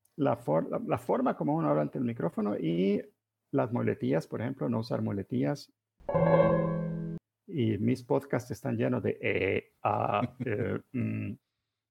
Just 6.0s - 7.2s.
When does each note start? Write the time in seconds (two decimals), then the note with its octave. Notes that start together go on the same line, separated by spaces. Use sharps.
6.09 C#5
6.14 E3 C5
6.26 C#5
6.33 C5
6.43 G#3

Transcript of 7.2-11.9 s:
Y mis podcasts están llenos de e, a, eh, mm,